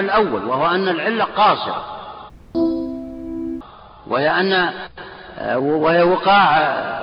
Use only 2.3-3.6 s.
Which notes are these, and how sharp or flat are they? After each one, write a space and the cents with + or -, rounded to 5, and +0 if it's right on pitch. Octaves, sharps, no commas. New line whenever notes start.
C4 +0 E4 +0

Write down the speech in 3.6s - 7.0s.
وهي أن وهي وقاع